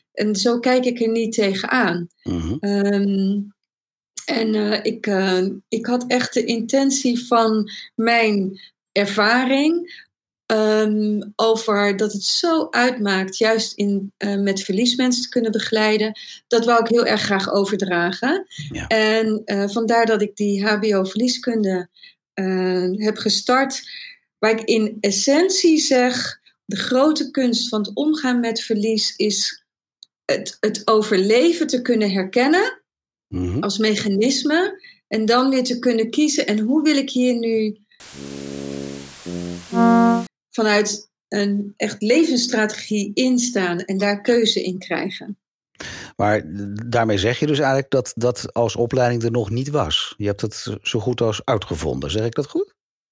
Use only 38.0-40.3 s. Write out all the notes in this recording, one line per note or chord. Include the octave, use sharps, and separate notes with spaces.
C#2
F2
F#3 A#3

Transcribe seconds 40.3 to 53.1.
vanuit een echt levensstrategie instaan en daar keuze in krijgen. Maar daarmee zeg je dus eigenlijk dat dat als opleiding er nog niet was. Je hebt het zo goed als uitgevonden, zeg ik dat goed?